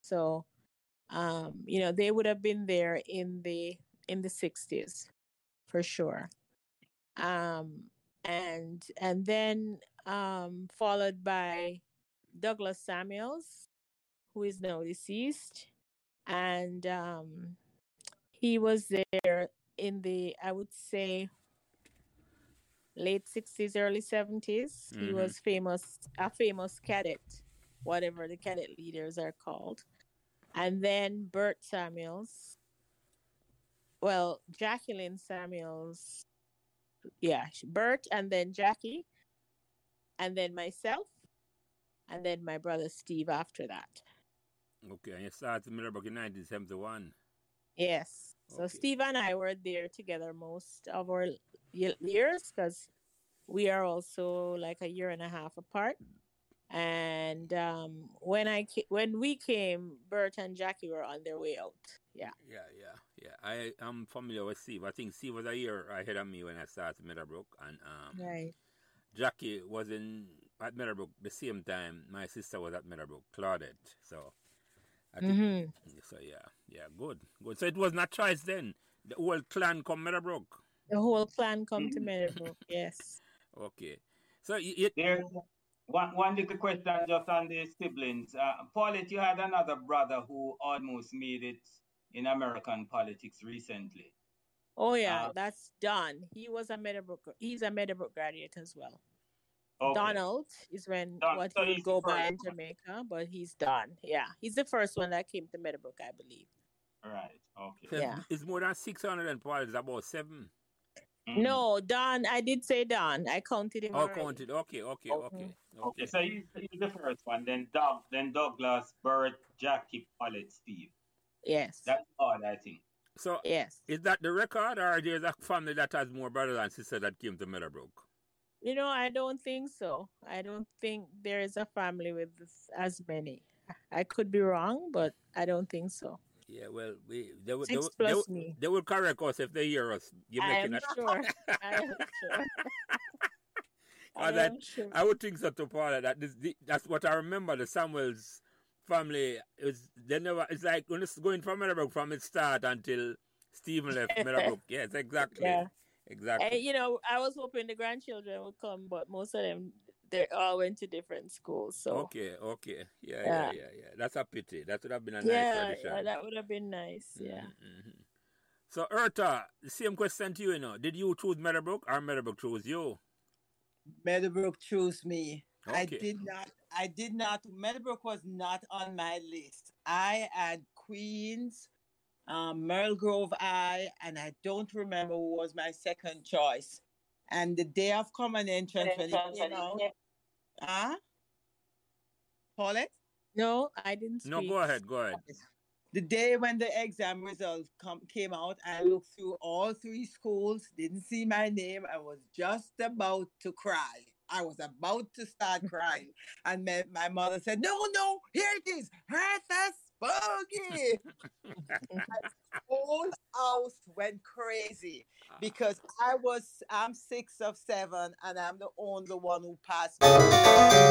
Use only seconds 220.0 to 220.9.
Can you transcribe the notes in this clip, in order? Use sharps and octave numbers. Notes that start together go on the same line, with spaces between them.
F2 C#3 C#4 A5 C#6 D#6
C2 G#2 B5
F4 F#4 D5
F3 A3 D4 B4 C#5
F3 B3
C#3 F#3 G3 G5 C6 D6